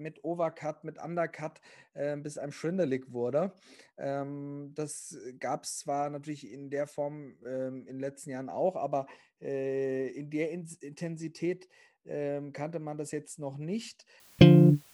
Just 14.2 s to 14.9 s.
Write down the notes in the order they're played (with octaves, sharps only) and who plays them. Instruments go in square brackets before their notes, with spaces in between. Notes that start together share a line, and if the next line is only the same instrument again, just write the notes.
[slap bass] D3 F3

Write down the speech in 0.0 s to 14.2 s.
mit Overcut, mit Undercut, äh, bis einem schwindelig wurde. Ähm, das gab es zwar natürlich in der Form ähm, in den letzten Jahren auch, aber äh, in der in Intensität ähm, kannte man das jetzt noch nicht,